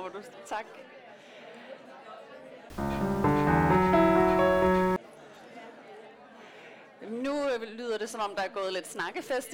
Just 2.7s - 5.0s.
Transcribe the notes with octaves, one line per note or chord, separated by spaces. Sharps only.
C#2
G3
D3
E2
F#3
E4
F#4
C#5
F#3